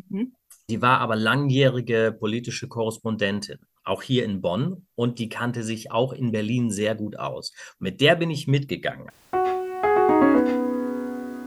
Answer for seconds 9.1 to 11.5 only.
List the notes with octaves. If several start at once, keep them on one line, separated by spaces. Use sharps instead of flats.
F#4
G#4
F#4
D#4
C#4
B3